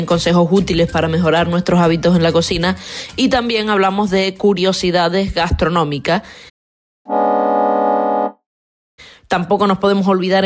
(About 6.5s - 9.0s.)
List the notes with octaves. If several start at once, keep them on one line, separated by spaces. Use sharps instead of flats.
G#3 B3 C#4 D4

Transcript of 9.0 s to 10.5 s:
Tampoco nos podemos olvidar